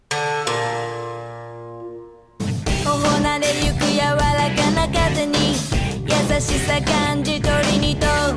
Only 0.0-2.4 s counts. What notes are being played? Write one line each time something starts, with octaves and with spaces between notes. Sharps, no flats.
D3
A#2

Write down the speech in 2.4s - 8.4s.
頬なれゆく柔らかな風に優しさ感じ取りにと